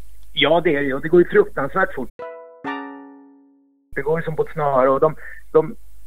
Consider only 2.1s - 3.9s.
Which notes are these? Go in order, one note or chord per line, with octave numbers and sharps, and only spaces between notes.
B4 E5
C#4 G#4 F#5 A5 A#5 D6